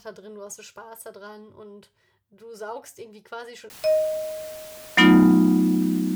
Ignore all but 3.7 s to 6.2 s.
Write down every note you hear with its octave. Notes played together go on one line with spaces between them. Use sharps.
D#5
F#3 A3 B3 D#4 F4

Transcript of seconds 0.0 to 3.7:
da drin, du hast so Spaß daran und du saugst irgendwie quasi schon